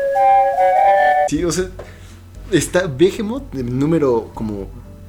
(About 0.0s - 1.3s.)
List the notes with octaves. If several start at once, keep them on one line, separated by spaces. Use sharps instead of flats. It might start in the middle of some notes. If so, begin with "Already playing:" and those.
Already playing: C#5
G5
F5
C#5 F#5
D#5 G5
D5
F#5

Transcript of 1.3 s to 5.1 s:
Sí, o sea, está Behemoth, número como